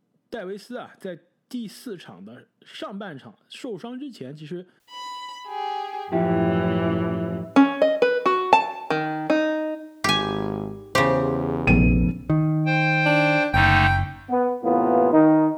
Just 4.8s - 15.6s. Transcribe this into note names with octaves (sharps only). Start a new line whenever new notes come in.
B5
G4 G#4
F#2 A2 E3 F3 E4 G4
C#4
D#5
B4
F#4
A5
D#3
D#4
G#1 G4 G#5
E2 C#3 G4 C5
F1 A#1 B3 D#7
D#3
C5 G5
D4
F#1 D3 A3 D#4 G5
B3
A2 C3 E3 A#3 B3 F4
D#3 D#4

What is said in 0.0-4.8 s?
戴维斯啊在第四场的上半场受伤之前，其实。